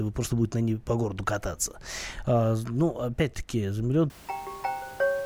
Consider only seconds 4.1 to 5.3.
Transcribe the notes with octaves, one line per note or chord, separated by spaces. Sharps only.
G4 G5 A#5
G4
C5 G5 A#5
C5
G4 C#5